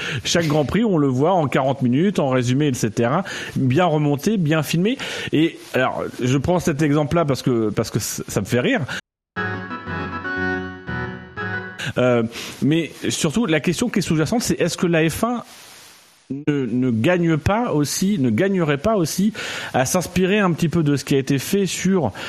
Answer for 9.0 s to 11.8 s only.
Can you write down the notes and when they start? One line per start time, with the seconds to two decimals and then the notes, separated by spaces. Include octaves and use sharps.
9.36 G#2 F#3 E4 G#4
9.53 C#4
9.70 B3 E4
9.86 F#2 B3
9.89 E3 G#3
9.99 C#4
10.12 B3 E4
10.24 C#4 F#4
10.37 F#2 F#3
10.87 E2 B2 F#3
11.37 G#2 E4 G#4
11.41 F#3
11.53 F#4 B4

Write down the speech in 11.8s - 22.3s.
Euh, mais surtout, la question qui est sous-jacente, c'est est-ce que la F1 ne, ne, gagne pas aussi, ne gagnerait pas aussi à s'inspirer un petit peu de ce qui a été fait sur